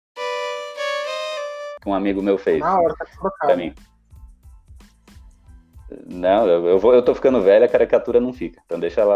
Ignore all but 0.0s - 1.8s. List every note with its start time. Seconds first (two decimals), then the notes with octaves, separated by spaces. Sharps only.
0.17 B4 D5
0.77 C#5 D5
1.06 C5 D#5
1.37 D5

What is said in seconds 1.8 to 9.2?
Que um amigo meu fez Na hora, tá pra mim. Não, eu, eu, vou, eu tô ficando velho, a caricatura não fica, então deixa ela